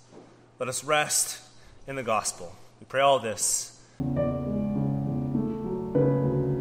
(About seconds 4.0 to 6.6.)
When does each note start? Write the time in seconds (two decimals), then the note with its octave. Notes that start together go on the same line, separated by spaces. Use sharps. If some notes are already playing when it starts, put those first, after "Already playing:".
Already playing: E2 C#3
4.16 E2 D5
4.46 G#3
4.75 C#3
5.06 E2
5.35 A3
5.64 F#3
5.95 C#3 B4
6.24 D2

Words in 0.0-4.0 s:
Let us rest in the gospel. We pray all this